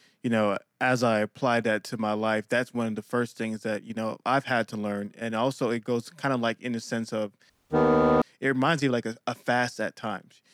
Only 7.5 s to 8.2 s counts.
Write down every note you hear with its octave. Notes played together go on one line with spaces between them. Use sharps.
D#2 D#3 B3